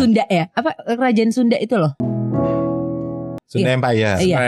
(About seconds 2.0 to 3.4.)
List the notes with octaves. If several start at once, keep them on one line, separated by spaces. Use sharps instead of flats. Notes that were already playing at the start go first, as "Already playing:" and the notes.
Already playing: B2 G#3 E4
E2 E3 C#4 E4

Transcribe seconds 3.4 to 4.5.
Sunda Empire. Iya.